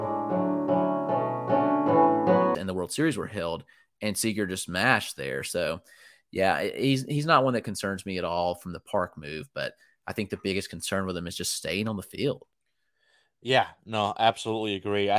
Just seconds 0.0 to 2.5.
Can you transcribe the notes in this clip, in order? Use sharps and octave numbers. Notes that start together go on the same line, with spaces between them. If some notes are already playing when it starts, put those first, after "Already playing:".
Already playing: A2 G#3 D4
D3 F#3 A3
D3 F#3 C#4 E4
B2 A3 C#4
D3 A3 C#4 F#4
A2 E3 B3
F#3 B3 F#4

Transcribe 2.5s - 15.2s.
and the World Series were held, and Seager just mashed there. So, yeah, he's he's not one that concerns me at all from the park move, but I think the biggest concern with him is just staying on the field. Yeah, no, absolutely agree. I